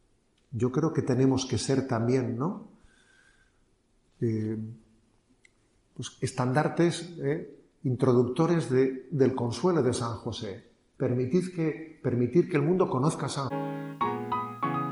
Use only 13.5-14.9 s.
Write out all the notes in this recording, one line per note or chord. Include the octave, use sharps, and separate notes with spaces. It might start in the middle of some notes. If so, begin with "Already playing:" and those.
Already playing: D#3 G#3 C#4
A#2 G#3 B3 A#5 C#6
B5 D#6
C#3 E3 B3 C#6
D#6